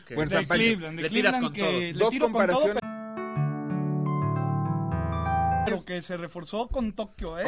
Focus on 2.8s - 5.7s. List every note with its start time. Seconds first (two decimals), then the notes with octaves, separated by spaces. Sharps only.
2.82 A3
3.17 F#4
3.35 D3
3.70 F#3
4.06 C6
4.22 A2
4.36 C4
4.65 E3
4.91 E2
5.12 D6
5.25 G5
5.51 C5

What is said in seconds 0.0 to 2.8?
Que Bueno, San. Cleveland, de Le tiras con que todo. le Dos tiro con todo, comparaciones.